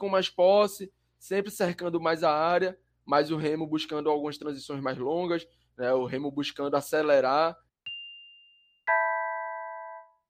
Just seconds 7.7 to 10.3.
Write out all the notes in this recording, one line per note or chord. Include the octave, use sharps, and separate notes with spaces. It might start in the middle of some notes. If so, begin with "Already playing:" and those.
F7
E5 A5 B5 G6 G#6 B6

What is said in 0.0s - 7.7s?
com mais posse, sempre cercando mais a área, mas o Remo buscando algumas transições mais longas, né? O Remo buscando acelerar